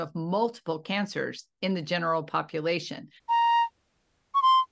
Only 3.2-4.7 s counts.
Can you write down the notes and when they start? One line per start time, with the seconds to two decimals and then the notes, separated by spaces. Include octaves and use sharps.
3.29 A#5
4.35 C#6
4.42 C6